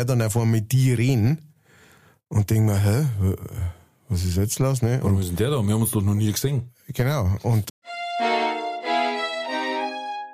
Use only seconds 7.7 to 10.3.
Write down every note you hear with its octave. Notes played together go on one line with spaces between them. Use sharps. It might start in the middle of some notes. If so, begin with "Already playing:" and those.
F5
A#3 D#4 F#4 A4
B3 E4 G#4 F5
E5
C4 D#4 G4 A#5
G#5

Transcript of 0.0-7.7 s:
dann einfach mit die reden und denk mir, hä, was ist jetzt los, ne? Und Warum ist denn der da? Wir haben uns doch noch nie gesehen. Genau. Und